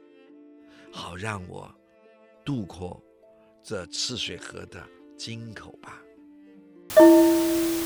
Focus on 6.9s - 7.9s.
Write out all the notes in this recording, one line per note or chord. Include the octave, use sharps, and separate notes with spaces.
E4 D#5